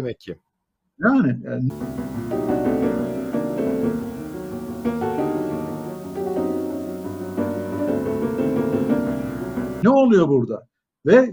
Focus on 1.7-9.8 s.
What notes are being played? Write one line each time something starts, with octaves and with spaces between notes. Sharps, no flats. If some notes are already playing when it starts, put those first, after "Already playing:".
Already playing: D2
C2
C2
A#2
F#3 D#4 G4
C2 D4 F#4
C2 A3 C4
F#3 A#3 D4
C2
C3
D#3 A#3 D4
F#3
A3 C4
C2
D#2 A#3
D#2
D#3
F#3
D#2
D#2
D#2 A#3
D#2 F#4 A4
D3 D#4 G4
F#3
D#2
D#2
F#3
F#2
F#3 G4
F#4
F#2 C4 D#4
F#3
F#2
F#3
G2
F#3
G2 A#3 D4
F#3
G2
D4
D2 A3 C4
D2 A3
C3 A#3
D#3 A3 C4
D2 A#3
D2 A3 C4
C2 A#3 D4
C2
A#2
F#3
C2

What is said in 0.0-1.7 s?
demek ki. Yani, yani